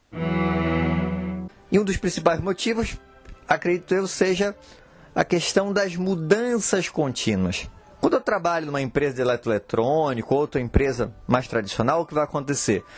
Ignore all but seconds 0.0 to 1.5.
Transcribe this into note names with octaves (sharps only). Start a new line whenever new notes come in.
E2 E3 F#3